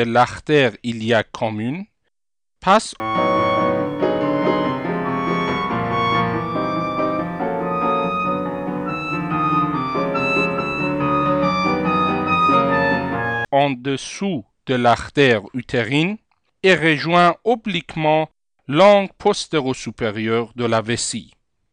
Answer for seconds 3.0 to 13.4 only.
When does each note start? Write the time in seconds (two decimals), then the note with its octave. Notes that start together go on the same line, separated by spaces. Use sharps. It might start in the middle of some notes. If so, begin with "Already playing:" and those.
Already playing: A2 C#6
3.15 F#3 B3 D#4
3.36 A2
3.57 F#3 B3 D#4
3.79 D3
4.00 F#3 B3 D#4 G#4
4.21 D3 C6
4.42 F#3 B3 D#4 G#4
4.64 C3
4.84 F3 G#3
5.06 C3 C#6
5.27 F3 G#3
5.48 C2
5.69 A#2 F3 A#3
5.91 C2 C#6
6.12 A#2 F3 A#3
6.33 E3 D6
6.55 G3 C4 D#4
6.76 E3
6.97 G3 C4 D#4
7.19 F3
7.39 A#3 C#4 F#4 A4
7.60 F3 D#6
7.81 A#3 C#4 F#4 A4
8.03 F#2
8.24 D3 F#3 B3
8.45 F#2
8.67 D3 F#3 B3
8.87 D#2 E6
9.08 D3 F3
9.30 D#2 D#6
9.51 D3 F3
9.73 C3 D6
9.94 F3 G#3 C#4
10.15 C3 E6
10.36 F3 G#3 C#4
10.57 D2 E6
10.78 D3 F#3
11.00 D2 D#6
11.21 D3 F#3
11.42 F#2 D6
11.63 D#3 G3 B3
11.85 F#2 D#6
12.06 D#3 G3 B3
12.27 F2 D#6
12.48 C#3 F#3 A#3
12.69 F2 A5
12.91 C#3 F#3 A#3
13.12 A#2 G#5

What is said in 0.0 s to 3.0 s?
l'artère iliaque commune, passe